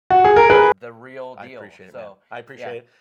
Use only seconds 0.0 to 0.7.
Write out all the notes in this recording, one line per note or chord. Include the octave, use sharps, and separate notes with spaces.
F#4
G#4
A#4
G#4 B4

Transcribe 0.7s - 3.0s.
the real deal. I appreciate it. man. I appreciate yeah. it.